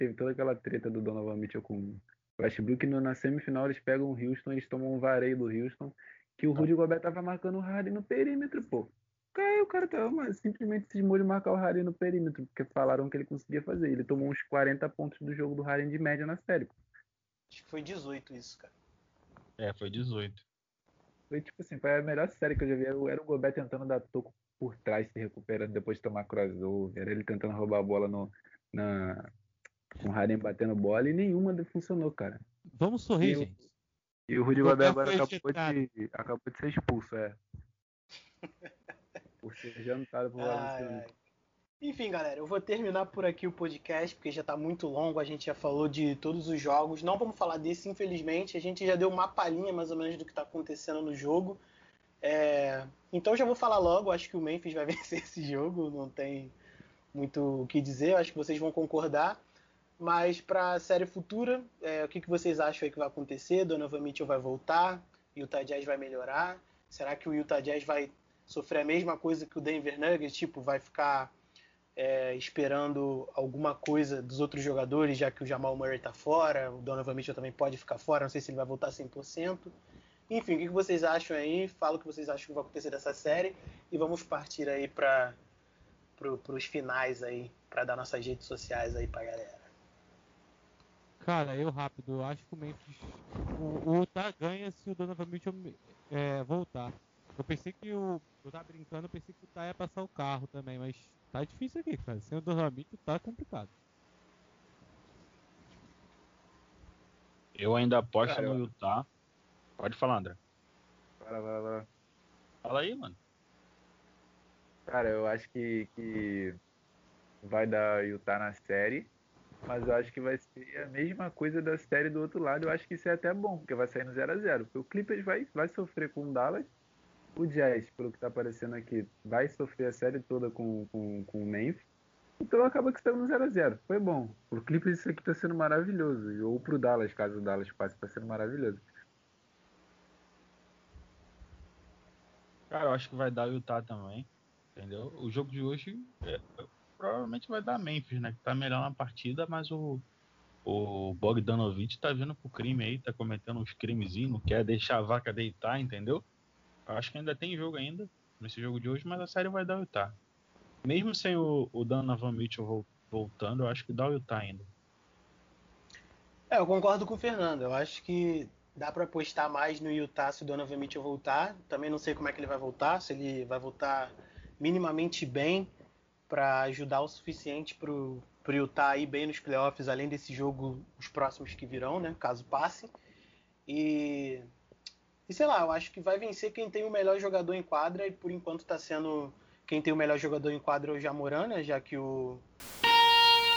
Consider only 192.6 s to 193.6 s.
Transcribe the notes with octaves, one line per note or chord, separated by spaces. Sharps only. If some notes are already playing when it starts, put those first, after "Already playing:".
A#4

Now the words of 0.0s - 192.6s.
teve toda aquela treta do Donovan Mitchell com o Westbrook, no, na semifinal eles pegam o Houston, eles tomam um vareio do Houston, que o Rudy Gobert tava marcando o Harden no perímetro, pô. Caiu, o cara tava simplesmente cismou de marcar o Harden no perímetro, porque falaram que ele conseguia fazer. Ele tomou uns 40 pontos do jogo do Harden de média na série. Pô. Acho que foi 18 isso, cara. É, foi 18. Foi tipo assim, foi a melhor série que eu já vi. Era o Gobert tentando dar toco por trás se recuperando depois de tomar crossover, ele tentando roubar a bola no, na, com o Harden batendo bola e nenhuma funcionou, cara. Vamos sorrir, e gente. E o Rudy Gobert agora acabou de, acabou de ser expulso, é. por ser jantado por Valenciano. Enfim, galera, eu vou terminar por aqui o podcast, porque já está muito longo, a gente já falou de todos os jogos. Não vamos falar desse, infelizmente. A gente já deu uma palhinha mais ou menos do que está acontecendo no jogo. É, então já vou falar logo, acho que o Memphis vai vencer esse jogo, não tem muito o que dizer, acho que vocês vão concordar. Mas para a série futura, é, o que, que vocês acham que vai acontecer? Donovan Mitchell vai voltar? Utah Jazz vai melhorar? Será que o Utah Jazz vai sofrer a mesma coisa que o Denver Nuggets? Tipo, vai ficar é, esperando alguma coisa dos outros jogadores, já que o Jamal Murray está fora, o Donovan Mitchell também pode ficar fora, não sei se ele vai voltar 100%. Enfim, o que vocês acham aí? Fala o que vocês acham que vai acontecer dessa série e vamos partir aí para pro, os finais aí, para dar nossas redes sociais aí para galera. Cara, eu rápido, eu acho que o Memphis. O, o Utah ganha se o Donovan Mitchell é, voltar. Eu pensei que o. Eu tava brincando, eu pensei que o Utah ia passar o carro também, mas tá difícil aqui, cara. Sem o Donovan Mitchell tá complicado. Eu ainda aposto cara, no Utah. Pode falar, André. Fala, fala, fala. Fala aí, mano. Cara, eu acho que, que vai dar Utah na série, mas eu acho que vai ser a mesma coisa da série do outro lado. Eu acho que isso é até bom, porque vai sair no 0x0. Porque o Clippers vai, vai sofrer com o Dallas, o Jazz, pelo que tá aparecendo aqui, vai sofrer a série toda com, com, com o Memphis. Então acaba que saiu no 0x0. Foi bom. Pro Clippers isso aqui tá sendo maravilhoso. Ou pro Dallas, caso o Dallas passe, tá sendo maravilhoso. Cara, eu acho que vai dar Utah também. Entendeu? O jogo de hoje é, provavelmente vai dar Memphis, né? Que tá melhor na partida, mas o, o Bogdanovich tá vindo pro crime aí, tá cometendo uns crimezinhos, não quer deixar a vaca deitar, entendeu? Eu acho que ainda tem jogo ainda nesse jogo de hoje, mas a série vai dar Utah. Mesmo sem o, o Donovan Mitchell voltando, eu acho que dá o Utah ainda. É, eu concordo com o Fernando. Eu acho que Dá para apostar mais no Utah se o Donovan Mitchell voltar. Também não sei como é que ele vai voltar, se ele vai voltar minimamente bem para ajudar o suficiente para o Utah ir bem nos playoffs, além desse jogo, os próximos que virão, né? Caso passe. E, e sei lá, eu acho que vai vencer quem tem o melhor jogador em quadra e por enquanto está sendo quem tem o melhor jogador em quadra é o Jamoran, né? Já que o,